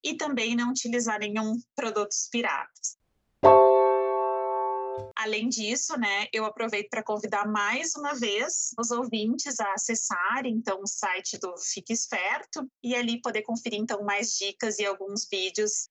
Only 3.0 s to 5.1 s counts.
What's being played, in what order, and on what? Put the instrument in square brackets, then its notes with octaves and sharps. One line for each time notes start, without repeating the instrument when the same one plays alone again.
[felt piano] G4 C5 E5 A5 C#6